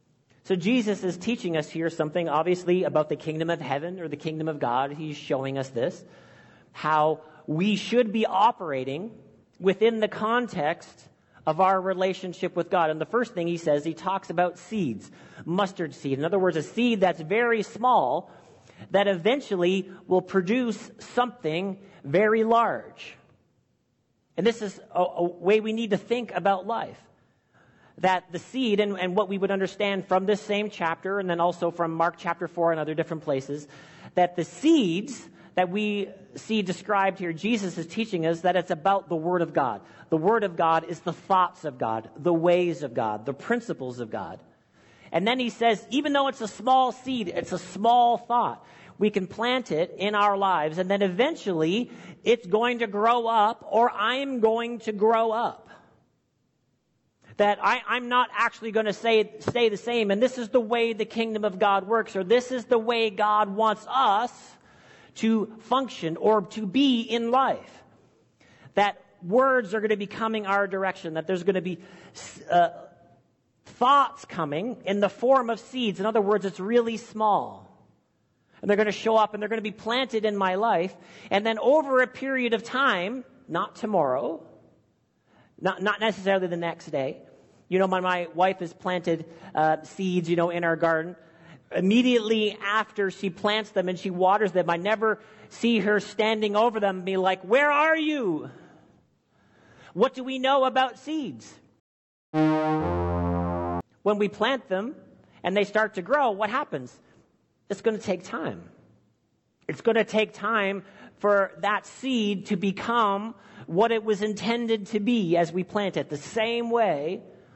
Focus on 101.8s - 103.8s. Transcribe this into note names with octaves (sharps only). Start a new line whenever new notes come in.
D#3
F2